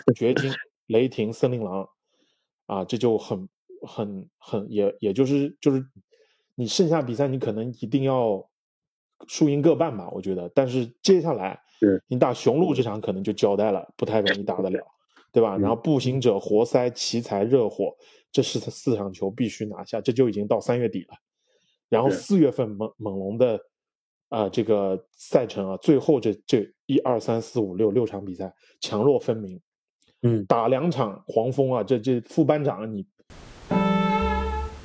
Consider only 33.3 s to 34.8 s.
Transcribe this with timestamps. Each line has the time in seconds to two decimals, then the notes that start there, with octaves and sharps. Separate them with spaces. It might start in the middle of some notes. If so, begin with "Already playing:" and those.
33.71 F3 G3 A4
34.21 C#2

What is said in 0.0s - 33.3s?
掘金、雷霆、森林狼，啊，这就很很很也也就是就是。你剩下比赛，你可能一定要输赢各半吧，我觉得。但是接下来，你打雄鹿这场可能就交代了，不太容易打得了，对吧？然后步行者、活塞、奇才、热火，这是四场球必须拿下，这就已经到三月底了。然后四月份猛猛龙的啊这个赛程啊，最后这这一二三四五六六场比赛强弱分明，嗯，打两场黄蜂啊，这这副班长你